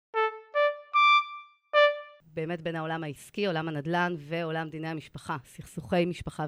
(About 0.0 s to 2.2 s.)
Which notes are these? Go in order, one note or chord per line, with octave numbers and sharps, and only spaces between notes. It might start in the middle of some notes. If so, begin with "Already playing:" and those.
A4
D5
D6
D5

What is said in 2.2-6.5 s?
באמת בין העולם העסקי, עולם הנדל"ן ועולם דיני המשפחה, סכסוכי משפחה